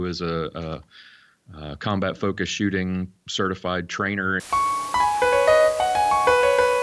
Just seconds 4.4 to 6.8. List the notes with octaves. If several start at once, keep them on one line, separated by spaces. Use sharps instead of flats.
C#6
B5
G#5
B4
C#5
D#5
F#5
G#5
C#6
B4
C#5
B4